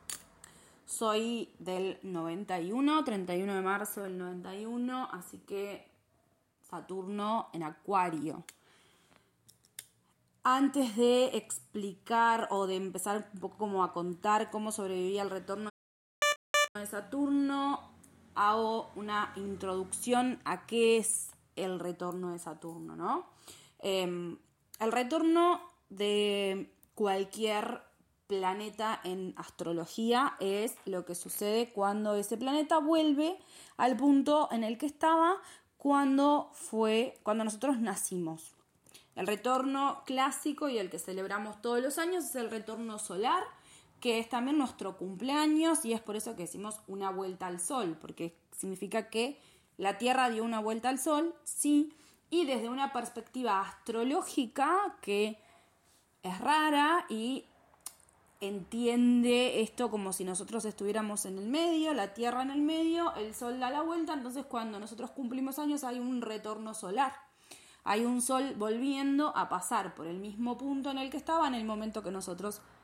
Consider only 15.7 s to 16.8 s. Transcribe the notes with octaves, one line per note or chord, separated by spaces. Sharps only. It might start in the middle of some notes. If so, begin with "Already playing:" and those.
D5
D5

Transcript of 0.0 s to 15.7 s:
soy del 91, 31 de marzo del 91, así que Saturno en Acuario. Antes de explicar o de empezar un poco como a contar cómo sobreviví al retorno